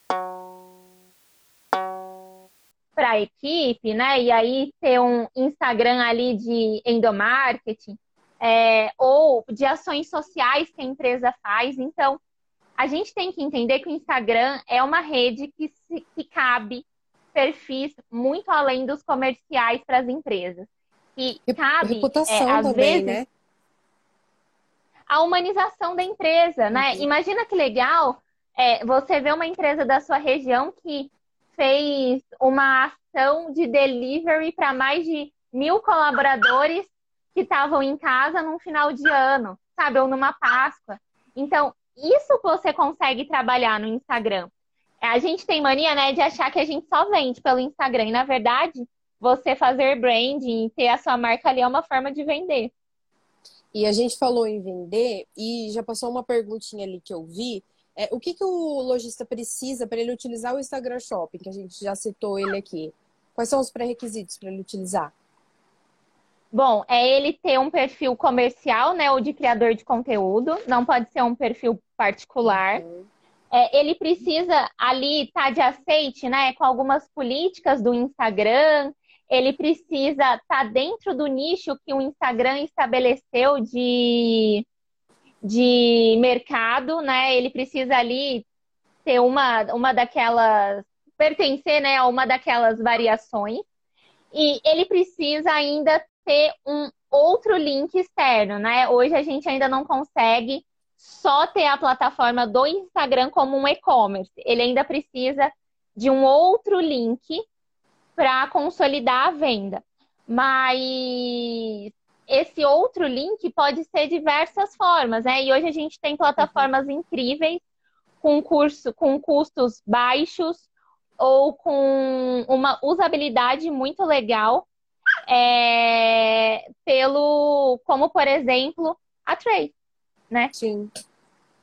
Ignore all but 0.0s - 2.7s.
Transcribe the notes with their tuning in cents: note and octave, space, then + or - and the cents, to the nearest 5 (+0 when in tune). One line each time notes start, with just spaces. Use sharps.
F#3 -15
F#3 +25